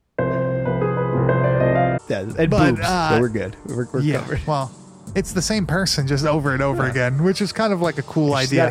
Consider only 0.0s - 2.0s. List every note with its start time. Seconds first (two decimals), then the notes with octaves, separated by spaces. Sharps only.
0.18 C2 C3 F3 C5
0.65 C2 C3 F3 B4
0.81 G#4
0.97 B4
1.13 C2 C3 F3
1.29 C5
1.44 D5
1.60 C2 C3 F3 D#5
1.75 F5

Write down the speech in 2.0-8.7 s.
Yeah, and But, boobs. uh, so we're good. We're, we're yeah, covered. well, it's the same person just over and over again, which is kind of like a cool She's idea.